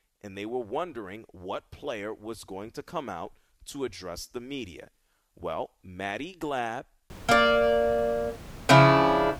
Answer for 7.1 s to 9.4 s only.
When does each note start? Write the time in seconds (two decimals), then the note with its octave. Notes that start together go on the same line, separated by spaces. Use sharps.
7.29 A#3 D5
8.69 C#3 F3 D4 E4